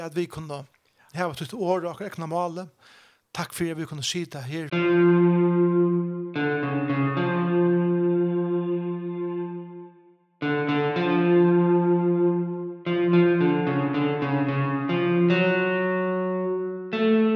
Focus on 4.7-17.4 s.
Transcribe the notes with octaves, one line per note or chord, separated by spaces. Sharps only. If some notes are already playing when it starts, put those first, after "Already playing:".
F3
D3
C#3
C#3
F3
D3
D3
F3
F3
F3
D3
C#3
D3
C#3
C#3
F3
F#3
A3